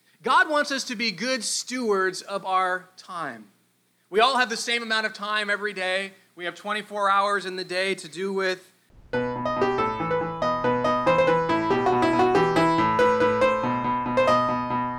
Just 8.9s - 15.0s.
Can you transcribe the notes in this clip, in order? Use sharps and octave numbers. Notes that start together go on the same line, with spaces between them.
B2 B4
B2
D#5
B2
G4
A2 A4
E3
B4
E3
B2 D#5
B2 B4
B2 D#5
E3 C5
C5
E3 B4
A2 E4
B2 G4
F#4
B2
E4
B2
F#4
E3 G4
E3 E4
A2
A2 B4
A2 B4
A2 C5
B2
B2
B2
C5
B2 D#5
B2
B2